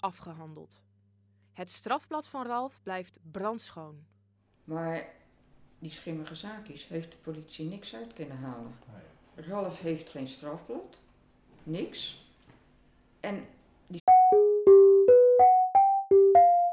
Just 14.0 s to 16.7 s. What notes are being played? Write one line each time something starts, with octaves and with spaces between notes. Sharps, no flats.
F#5
G#4
G4
B4
F#5
G5
G4
F5